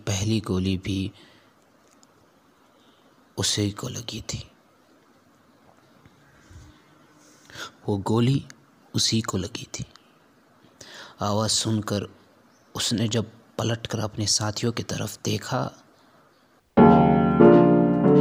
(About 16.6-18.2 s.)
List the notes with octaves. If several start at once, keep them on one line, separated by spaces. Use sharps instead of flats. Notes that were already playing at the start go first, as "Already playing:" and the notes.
D#2 C#3 F#3
C#3 F3 A#3 D4 F4
D3 F#3